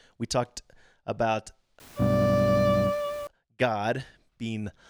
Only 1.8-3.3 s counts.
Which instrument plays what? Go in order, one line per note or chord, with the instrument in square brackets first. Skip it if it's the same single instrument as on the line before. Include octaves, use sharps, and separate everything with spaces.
[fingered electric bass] B1 G2 B2 [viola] D5